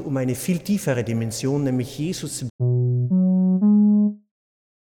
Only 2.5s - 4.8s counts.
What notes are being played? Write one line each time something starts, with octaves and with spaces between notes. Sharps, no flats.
B2
F#3
G#3